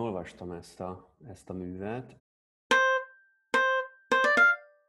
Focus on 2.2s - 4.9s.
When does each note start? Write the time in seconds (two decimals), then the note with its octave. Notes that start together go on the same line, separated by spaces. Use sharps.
2.71 C5
3.54 C5
4.12 C5
4.24 D5
4.37 F5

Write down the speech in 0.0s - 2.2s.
olvastam ezt a, ezt a művet,